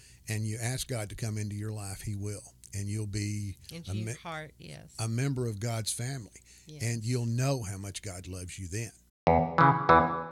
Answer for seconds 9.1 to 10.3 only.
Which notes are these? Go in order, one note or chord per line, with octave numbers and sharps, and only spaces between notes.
E2
C#3 E3
E2 E3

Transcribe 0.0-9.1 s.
and you ask God to come into your life, He will, and you'll be Into a, your me- heart, yes. a member of God's family, yes. and you'll know how much God loves you then.